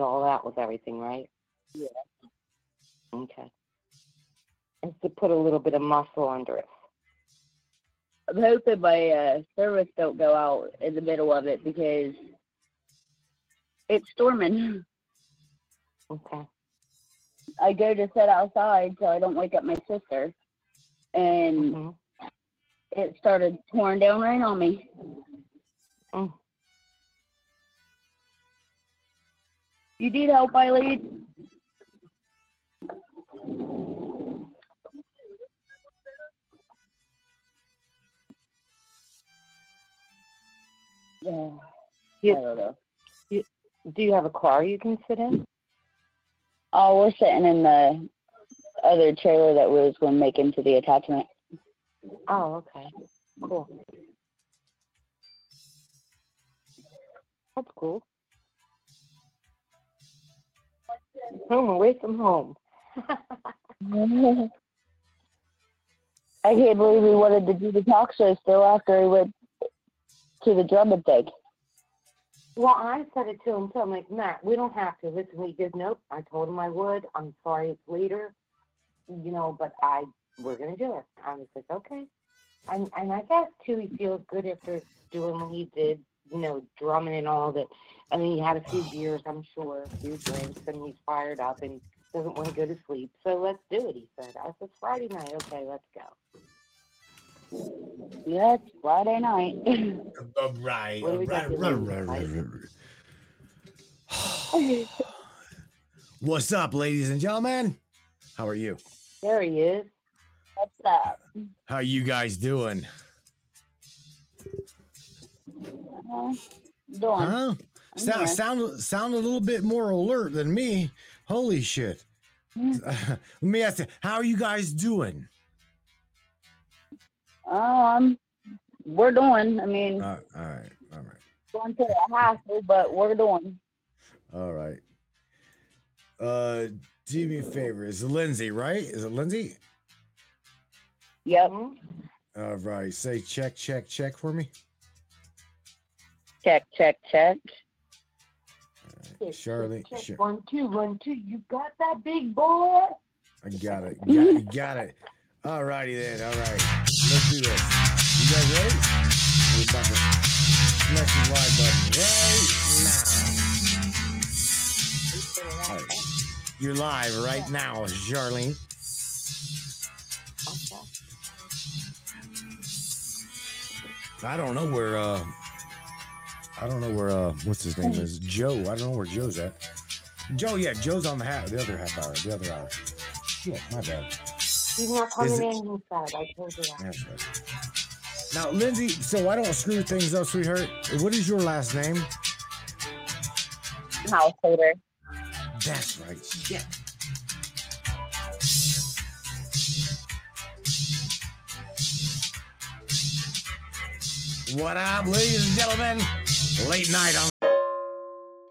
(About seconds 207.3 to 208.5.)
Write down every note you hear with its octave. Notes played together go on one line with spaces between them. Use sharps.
F4 C#5 D#5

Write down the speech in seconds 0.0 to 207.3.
all out with everything, right? Yeah. Okay. Just to put a little bit of muscle under it. I'm hoping my uh, service don't go out in the middle of it because it's storming. Okay. I go to sit outside so I don't wake up my sister, and Mhm. it started pouring down rain on me. Mm. You need help, Eileen? Yeah. You- I don't know. Do you have a car you can sit in? Oh, we're sitting in the other trailer that we was going to make into the attachment. Oh, okay. Cool. That's cool. Home away from home. I can't believe he wanted to do the talk show still after he went to the drum thing. Well, I said it to him too. I'm like, Matt, we don't have to. Listen, he goes, nope. I told him I would. I'm sorry it's later, you know, but I we're gonna do it. I was like, okay. And and I guess too, he feels good after doing what he did, you know, drumming and all that. I mean, he had a few beers, I'm sure, a few drinks, and he's fired up and doesn't want to go to sleep. So let's do it. He said. I said Friday night. Okay, let's go. Yeah, it's Friday night. All right, all. What's up, ladies and gentlemen? How are you? There he is. What's up? How you guys doing? Uh, doing. Huh? Sound, here. sound, sound a little bit more alert than me. Holy shit. Hmm. Let me ask you, how are you guys doing? Um, we're doing. I mean, Uh, all right, all right, going to the hospital, but we're doing. all right. Uh, do me a favor. Is it Lindsay, right? Is it Lindsay? Yep. Mhm. All right. Say check, check, check for me. Check, check, check. Check, Charlie, check, Char- One, two, one, two. You got that big boy? I got it. Got it. Got it. All righty then. All right. Do this. You guys ready? We're about to smash the live button right now. You're live right now, Charlene. I don't know where uh I don't know where uh what's his name is. Joe. I don't know where Joe's at. Joe, yeah, Joe's on the half the other half hour, the other hour. Shit, my bad. He's not coming Is it- in inside. I told you that. That's right. Now, Lindsay, so I don't screw things up, sweetheart. What is your last name? Householder. That's right. Shit. What up, ladies and gentlemen? Late night on